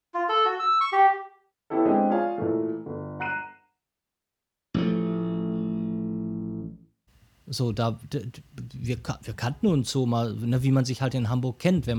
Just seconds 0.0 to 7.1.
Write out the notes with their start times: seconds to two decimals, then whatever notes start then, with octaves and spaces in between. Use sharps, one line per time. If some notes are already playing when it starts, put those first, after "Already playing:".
0.14 F4
0.29 A4
0.45 F#4
0.59 E6
0.81 C#6
0.92 G4
1.70 B3 C#4 E4 G4 A4
1.85 G#3 B3 C4 D4 G4 G#4
2.09 F4 G#4 C#5 D5 F5 G#5
2.38 A#2 E3 A3
2.86 G1
3.20 F#5 A#5 F#6 C7 D#7 E7
4.74 A1 F3 A3